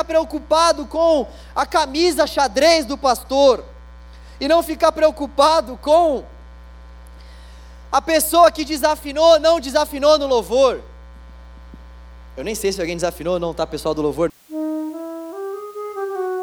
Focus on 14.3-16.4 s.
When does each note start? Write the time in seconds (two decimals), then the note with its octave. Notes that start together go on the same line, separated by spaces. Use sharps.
14.50 D#4
14.92 E4
15.33 G4
15.53 G#4
15.74 G#4
15.95 G4
16.08 G4
16.16 F#4